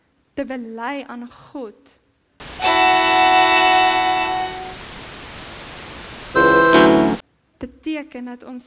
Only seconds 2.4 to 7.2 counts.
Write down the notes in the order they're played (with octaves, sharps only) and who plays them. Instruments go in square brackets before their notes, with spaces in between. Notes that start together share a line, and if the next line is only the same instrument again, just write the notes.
[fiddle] E4 A5 [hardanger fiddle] F#4 F#5
[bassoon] C#2 [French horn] E3 [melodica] C5 E6
[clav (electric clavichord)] D2 F#3 C#4 [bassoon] E4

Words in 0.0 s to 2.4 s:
te bely aan God